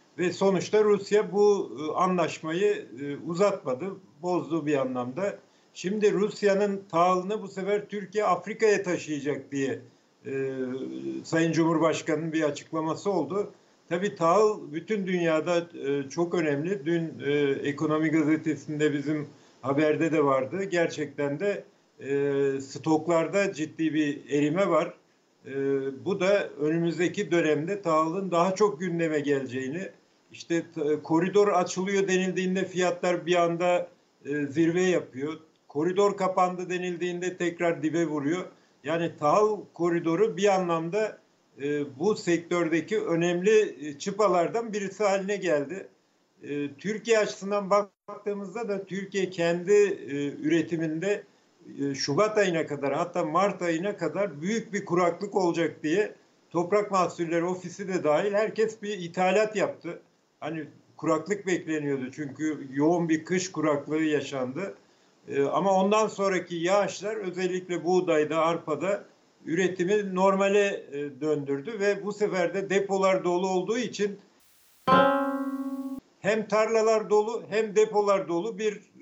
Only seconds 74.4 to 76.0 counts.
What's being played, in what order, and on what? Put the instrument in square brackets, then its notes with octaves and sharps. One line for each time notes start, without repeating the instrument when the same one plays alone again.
[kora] C4 C#4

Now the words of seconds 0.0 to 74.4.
Ve sonuçta Rusya bu e, anlaşmayı e, uzatmadı, bozdu bir anlamda. Şimdi Rusya'nın tahılını bu sefer Türkiye Afrika'ya taşıyacak diye e, Sayın Cumhurbaşkanı'nın bir açıklaması oldu. Tabii tahıl bütün dünyada çok önemli. Dün Ekonomi Gazetesi'nde bizim haberde de vardı. Gerçekten de e, stoklarda ciddi bir erime var. E, bu da önümüzdeki dönemde tahılın daha çok gündeme geleceğini, işte koridor açılıyor denildiğinde fiyatlar bir anda e, zirve yapıyor. Koridor kapandı denildiğinde tekrar dibe vuruyor. Yani tahıl koridoru bir anlamda e, bu sektördeki önemli e, çıpalardan birisi haline geldi. E, Türkiye açısından baktığımızda da Türkiye kendi e, üretiminde Şubat ayına kadar hatta Mart ayına kadar büyük bir kuraklık olacak diye Toprak Mahsulleri Ofisi de dahil herkes bir ithalat yaptı. Hani kuraklık bekleniyordu çünkü yoğun bir kış kuraklığı yaşandı. E, ama ondan sonraki yağışlar özellikle buğdayda, arpada üretimi normale e, döndürdü ve bu sefer de depolar dolu olduğu için